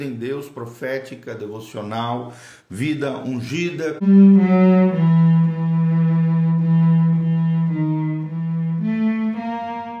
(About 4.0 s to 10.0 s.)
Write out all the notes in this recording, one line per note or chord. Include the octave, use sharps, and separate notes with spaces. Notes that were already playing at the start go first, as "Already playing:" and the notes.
Already playing: G3
F#3
E3
E3
E3
E3
D#3
E3
A3
A#3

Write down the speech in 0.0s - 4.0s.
em Deus, profética, devocional, vida ungida,